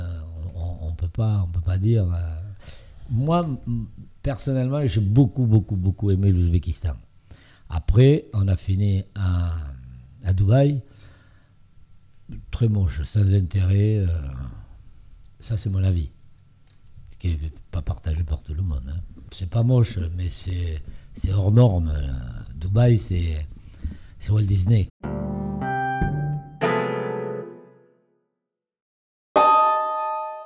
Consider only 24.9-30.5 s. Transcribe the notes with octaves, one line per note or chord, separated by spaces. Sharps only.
D2 A#2 G3
C3 G5
D#2 A#2 D3 F#3
C3 F3 F#3 G#3 A3 B3
D#5 A5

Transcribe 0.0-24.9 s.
on ne peut pas, dire. euh, moi, personnellement, j'ai beaucoup, beaucoup, beaucoup aimé l'Ouzbékistan. Après, on a fini à, Dubaï. Très moche, sans intérêt. euh, ça, c'est mon avis. Qui n'est pas partagé par tout le monde. hein. C'est pas moche, mais c'est, hors norme. euh, Dubaï, c'est, c'est Walt Disney.